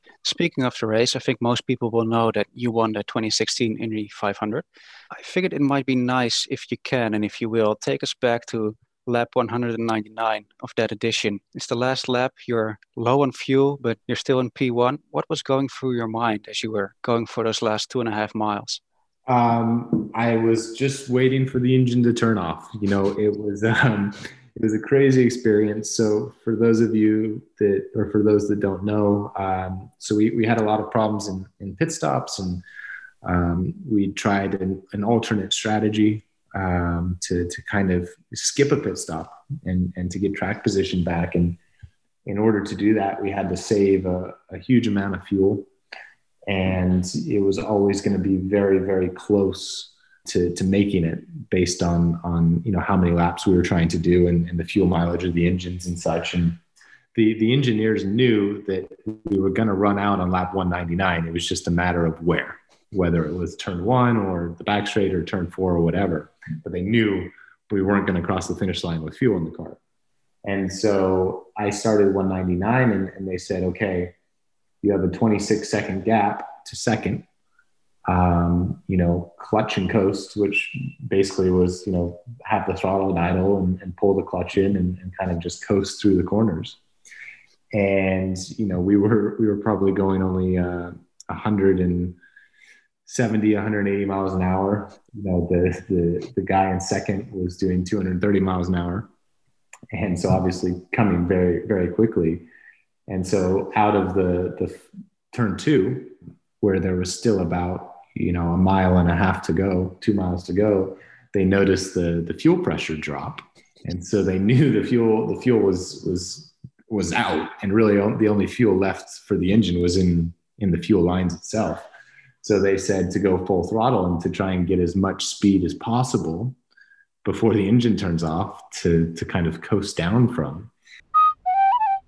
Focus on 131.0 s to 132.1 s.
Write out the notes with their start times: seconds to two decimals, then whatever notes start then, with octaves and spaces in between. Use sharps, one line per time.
131.14 D#6
131.46 F#5
131.54 G5
131.72 B5
131.79 A5
131.87 G5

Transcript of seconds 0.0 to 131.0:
Speaking of the race, I think most people will know that you won the 2016 Indy 500. I figured it might be nice if you can and if you will take us back to lap 199 of that edition. It's the last lap. You're low on fuel, but you're still in P1. What was going through your mind as you were going for those last two and a half miles? Um, I was just waiting for the engine to turn off. You know, it was um, it was a crazy experience. So for those of you that, or for those that don't know, um, so we, we had a lot of problems in, in pit stops and um, we tried an, an, alternate strategy um, to, to kind of skip a pit stop and, and to get track position back. And in order to do that, we had to save a, a huge amount of fuel. And it was always going to be very, very close to, to making it based on on you know how many laps we were trying to do and, and the fuel mileage of the engines and such and the the engineers knew that we were going to run out on lap 199 it was just a matter of where whether it was turn one or the back straight or turn four or whatever but they knew we weren't going to cross the finish line with fuel in the car and so i started 199 and, and they said okay you have a 26 second gap to second um, you know, clutch and coast, which basically was, you know, have the throttle at idle and, and pull the clutch in and, and, kind of just coast through the corners. And, you know, we were, we were probably going only a uh, 170, 180 miles an hour. You know, the, the, the guy in second was doing 230 miles an hour. And so obviously coming very, very quickly. And so out of the, the turn two, where there was still about you know a mile and a half to go, two miles to go, they noticed the the fuel pressure drop, and so they knew the fuel the fuel was was was out, and really the only fuel left for the engine was in in the fuel lines itself. So they said to go full throttle and to try and get as much speed as possible before the engine turns off to to kind of coast down from.